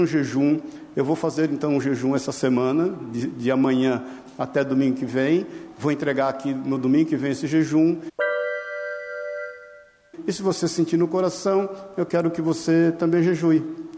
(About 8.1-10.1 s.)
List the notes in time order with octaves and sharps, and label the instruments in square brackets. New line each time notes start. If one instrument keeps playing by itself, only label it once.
[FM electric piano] B4 D5 F6 G6 B6